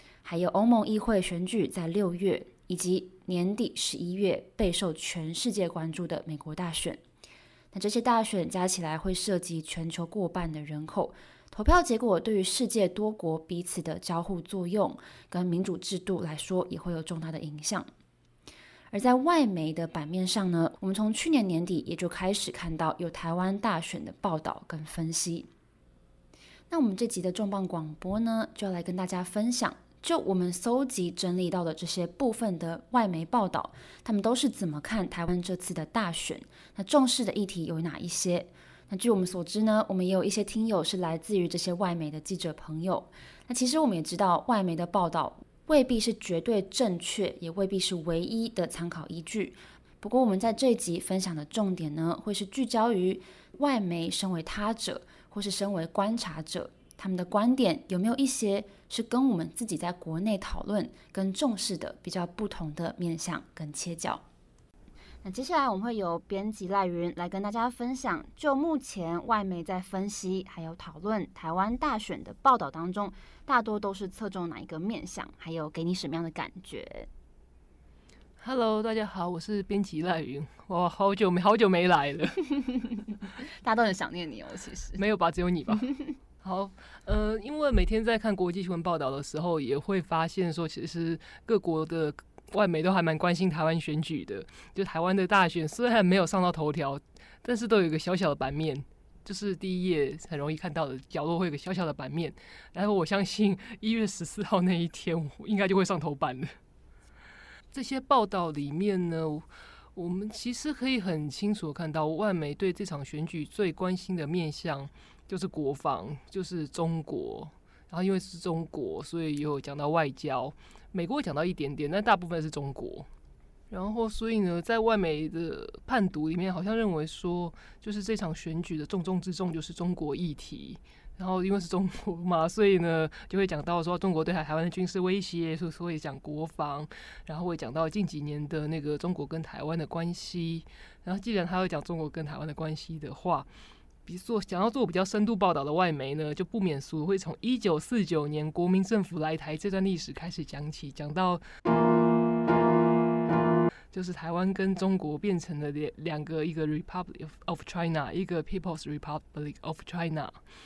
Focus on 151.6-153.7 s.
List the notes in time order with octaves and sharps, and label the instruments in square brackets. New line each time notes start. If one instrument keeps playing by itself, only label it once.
[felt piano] E3 A#3 F4
E3 A#3 F4
E3 A#3 F4